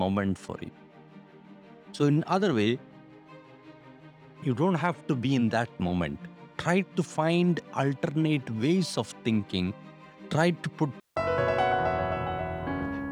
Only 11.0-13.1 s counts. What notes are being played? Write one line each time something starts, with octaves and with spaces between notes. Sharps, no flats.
F#1 E5
B4
B2 C#5
E5
F#1 F#5
F#5
E2
E5
F#1 C#5
E5
B2
F#5
E2 E5
F#1
C#4
C#2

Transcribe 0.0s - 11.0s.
moment for you. So, in other way, you don't have to be in that moment. Try to find alternate ways of thinking. Try to put